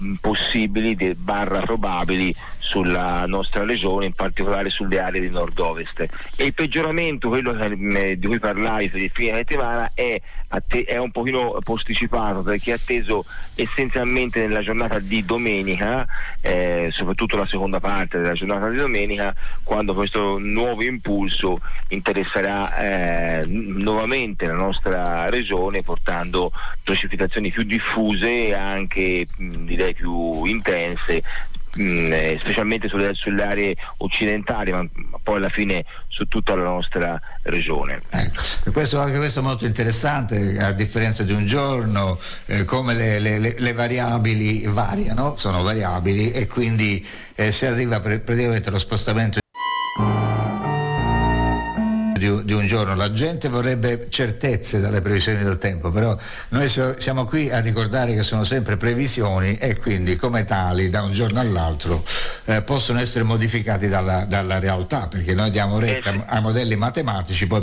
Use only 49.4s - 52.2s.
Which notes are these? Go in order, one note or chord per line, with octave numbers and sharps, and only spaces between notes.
B5 C6
A1 A2 G#3 G4
D3 A#5
A#1
A3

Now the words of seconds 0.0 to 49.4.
possibili, barra probabili sulla nostra regione, in particolare sulle aree di nord-ovest. E il peggioramento, quello mh, di cui parlavi per il fine settimana, è, è un pochino posticipato perché è atteso essenzialmente nella giornata di domenica, eh, soprattutto la seconda parte della giornata di domenica, quando questo nuovo impulso interesserà eh, nuovamente la nostra regione portando precipitazioni più diffuse e anche mh, direi più intense mh, eh, specialmente sulle, sulle aree occidentali ma, ma poi alla fine su tutta la nostra regione. E Questo, anche questo è molto interessante, a differenza di un giorno, eh, come le, le- le- variabili variano, sono variabili e quindi eh, si arriva pre- praticamente allo spostamento